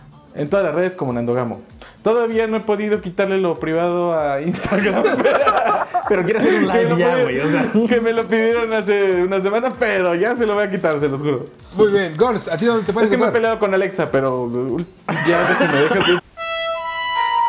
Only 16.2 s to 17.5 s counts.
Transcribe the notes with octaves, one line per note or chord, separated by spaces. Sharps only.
E5
B5
A#5